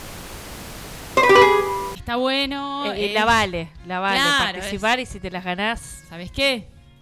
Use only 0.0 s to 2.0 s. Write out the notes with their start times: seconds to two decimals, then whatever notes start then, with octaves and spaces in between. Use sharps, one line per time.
1.17 C5
1.23 B4
1.29 G4
1.35 B4
1.41 G#4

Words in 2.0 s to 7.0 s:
está bueno. Eh, es- la vale, la vale. Claro, participar y si te las ganás. ¿Sabes qué?